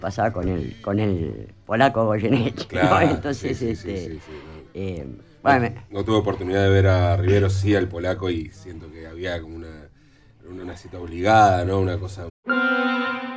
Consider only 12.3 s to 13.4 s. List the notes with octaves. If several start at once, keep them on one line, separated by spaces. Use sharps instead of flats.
B3 C4 F6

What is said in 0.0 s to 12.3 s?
pasaba con el, con el polaco Goyeneche, ¿no? Claro, Entonces, sí, sí, sí, este, sí, sí, no. eh, bueno, me- No tuve oportunidad de ver a Rivero, sí al polaco, y siento que había como una, una, cita obligada, ¿no? Una cosa